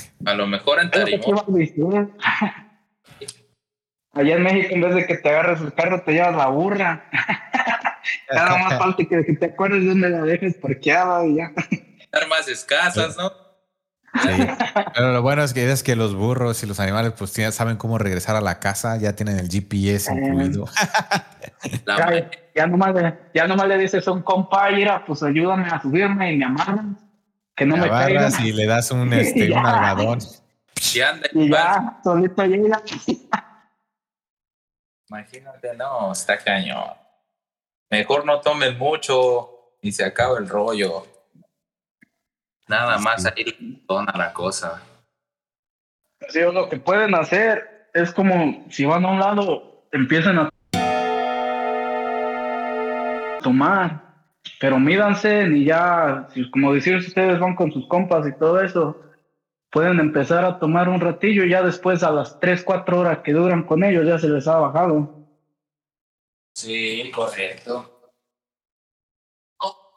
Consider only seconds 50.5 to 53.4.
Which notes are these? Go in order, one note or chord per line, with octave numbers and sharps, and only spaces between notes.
B3 A4 D#5 F5